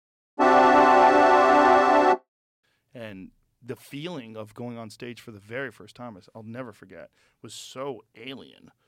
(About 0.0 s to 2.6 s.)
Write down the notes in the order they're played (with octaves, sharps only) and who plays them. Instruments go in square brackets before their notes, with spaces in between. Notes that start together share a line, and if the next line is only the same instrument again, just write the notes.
[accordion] C4 D4 F#4 G4 E5 A5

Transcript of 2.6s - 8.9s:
and the feeling of going on stage for the very first time i'll never forget was so alien